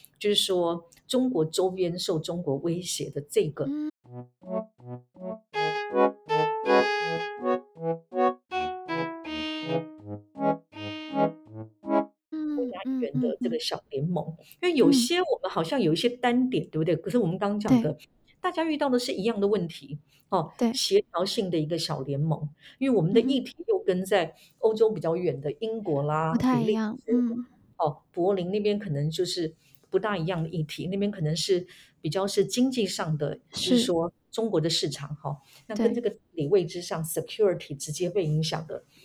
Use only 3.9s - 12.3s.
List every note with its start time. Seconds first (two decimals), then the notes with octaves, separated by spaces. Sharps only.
4.06 B2
4.44 F#3 A3
4.81 B2
5.17 F#3
5.22 A3
5.54 D#3 G#4
5.92 G#3 C#4 F#4 B4
6.29 D#3 A4
6.66 G#3 C#4 F#4 G#4 B4
7.03 E3
7.40 B3 F#4 C#5
7.78 E3
8.14 B3 F#4 C#5
8.51 D#2 F#4
8.88 C#3 E3 E4
9.26 D#2 D#4
9.64 C#3 E3
10.01 G#2
10.38 E3 G#3 C#4
10.74 G#2 D#4
11.11 E3 G#3 C#4
11.48 A2
11.85 G#3 C#4 E4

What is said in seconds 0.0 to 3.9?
就是说中国周边受中国威胁的这个。